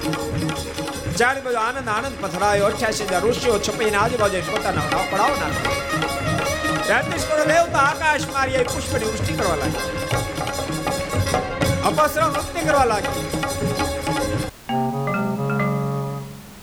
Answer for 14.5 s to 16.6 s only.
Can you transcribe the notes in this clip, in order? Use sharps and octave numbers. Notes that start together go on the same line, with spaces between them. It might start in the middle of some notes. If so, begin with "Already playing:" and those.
C3 A#3
C#3
F#3
C3 G#3
C#3
G#3
F#3